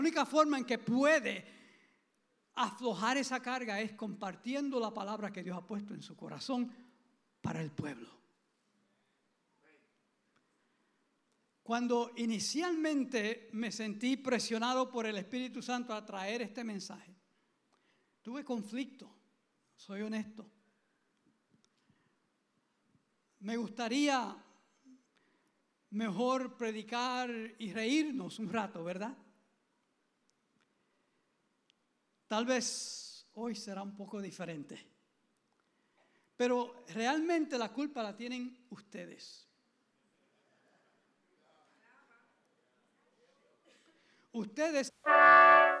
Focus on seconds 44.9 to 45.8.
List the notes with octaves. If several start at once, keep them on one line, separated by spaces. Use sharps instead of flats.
D4 F#4 C#5 D5 E5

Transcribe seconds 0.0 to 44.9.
única forma en que puede aflojar esa carga es compartiendo la palabra que Dios ha puesto en su corazón para el pueblo. Cuando inicialmente me sentí presionado por el Espíritu Santo a traer este mensaje, tuve conflicto, soy honesto. Me gustaría mejor predicar y reírnos un rato, ¿verdad? Tal vez hoy será un poco diferente. Pero realmente la culpa la tienen ustedes. Ustedes